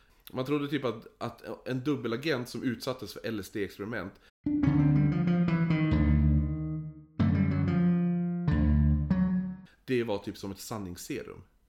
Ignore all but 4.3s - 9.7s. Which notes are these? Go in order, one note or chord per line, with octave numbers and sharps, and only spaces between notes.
D4
D2 D3 C#4
C4
G3
F3
F3
E3
D#3
D2 D3
F#2 D3 A3
G3
F#3
F3
D2 D3
F#3